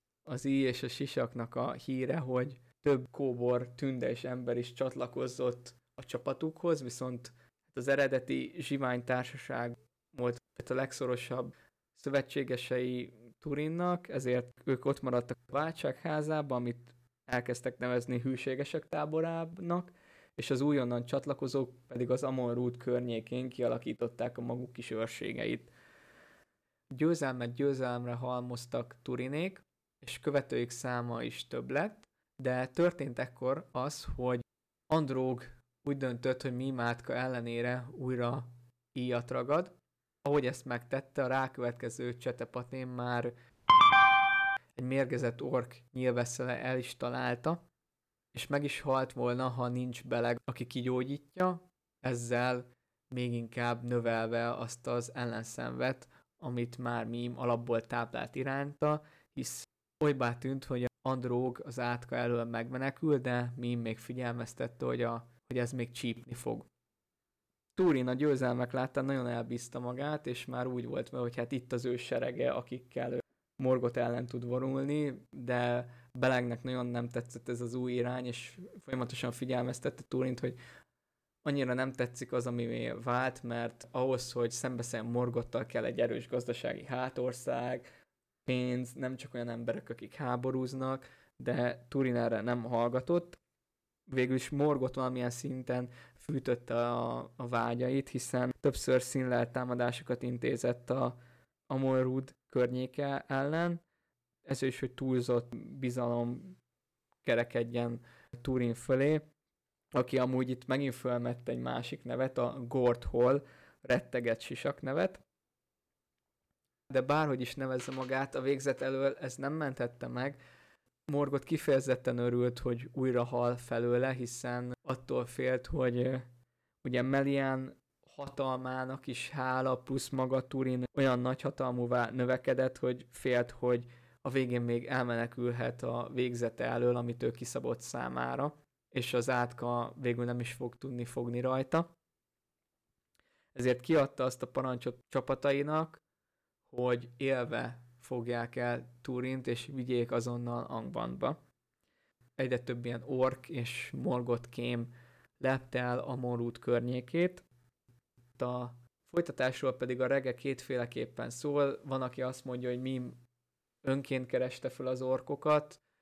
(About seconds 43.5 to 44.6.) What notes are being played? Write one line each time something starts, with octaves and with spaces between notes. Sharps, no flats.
C6
D6
G5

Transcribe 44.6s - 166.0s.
egy mérgezett ork nyilveszele el is találta, és meg is halt volna, ha nincs beleg, aki kigyógyítja, ezzel még inkább növelve azt az ellenszenvet, amit már mím alapból táplált iránta, hisz olybá tűnt, hogy Andróg az átka elől megmenekül, de Mim még figyelmeztette, hogy, a, hogy ez még csípni fog. Túrin a győzelmek láttán nagyon elbízta magát, és már úgy volt vele, hogy hát itt az ő serege, akikkel Morgot ellen tud vonulni, de Belegnek nagyon nem tetszett ez az új irány, és folyamatosan figyelmeztette Túrint, hogy annyira nem tetszik az, ami vált, mert ahhoz, hogy szembeszálljon Morgottal kell egy erős gazdasági hátország, pénz, nem csak olyan emberek, akik háborúznak, de Turin erre nem hallgatott. Végül is Morgot valamilyen szinten fűtötte a, a vágyait, hiszen többször színlelt támadásokat intézett a Amorud környéke ellen, ez is, hogy túlzott bizalom kerekedjen Turin fölé, aki amúgy itt megint fölmett egy másik nevet, a Gord Hall retteget sisak nevet, de bárhogy is nevezze magát, a végzet elől ez nem mentette meg. Morgot kifejezetten örült, hogy újra hal felőle, hiszen attól félt, hogy ugye Melian hatalmának is hála, plusz maga Turin olyan nagy hatalmúvá növekedett, hogy félt, hogy a végén még elmenekülhet a végzete elől, amit ő kiszabott számára, és az átka végül nem is fog tudni fogni rajta. Ezért kiadta azt a parancsot csapatainak, hogy élve fogják el Turint, és vigyék azonnal Angbandba. Egyre több ilyen ork és morgott kém lepte el a Morút környékét. A folytatásról pedig a rege kétféleképpen szól. Van, aki azt mondja, hogy Mim önként kereste fel az orkokat,